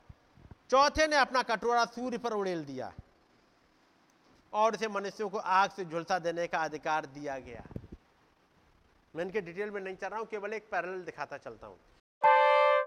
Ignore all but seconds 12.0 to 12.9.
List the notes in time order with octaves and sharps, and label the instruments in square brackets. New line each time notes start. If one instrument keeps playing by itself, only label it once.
[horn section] C5 D5 [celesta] A5